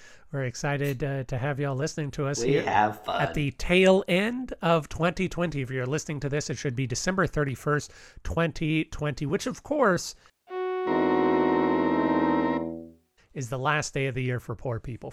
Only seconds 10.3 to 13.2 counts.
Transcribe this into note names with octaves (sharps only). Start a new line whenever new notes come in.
F#4
E2 G#3 A3 C4 D#4 A#4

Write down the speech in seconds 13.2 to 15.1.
is the last day of the year for poor people.